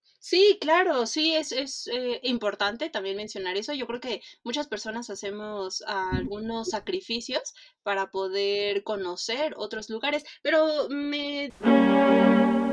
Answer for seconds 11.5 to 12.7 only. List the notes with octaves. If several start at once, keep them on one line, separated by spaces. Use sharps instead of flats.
G3 A#3 C#4